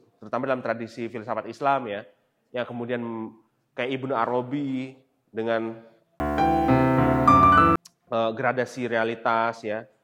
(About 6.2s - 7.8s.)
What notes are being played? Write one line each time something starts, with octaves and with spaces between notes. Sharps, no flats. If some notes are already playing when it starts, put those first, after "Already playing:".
Already playing: D2
E3 G5
C3
D2
F#2 D6
D6
F#6
E3 E6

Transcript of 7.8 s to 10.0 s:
uh, gradasi realitas ya,